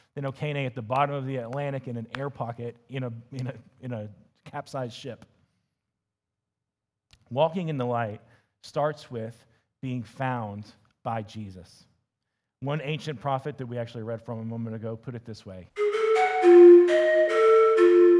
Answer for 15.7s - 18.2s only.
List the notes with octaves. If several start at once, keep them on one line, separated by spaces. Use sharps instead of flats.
G#4
A4
F#5
F4
D#5
A4
F4